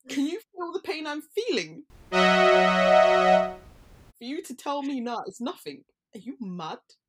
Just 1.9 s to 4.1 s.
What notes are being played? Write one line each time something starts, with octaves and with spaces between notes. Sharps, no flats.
F#3 D#5 E5 F#5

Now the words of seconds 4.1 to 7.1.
For you to tell me no, it's nothing. Are you mad?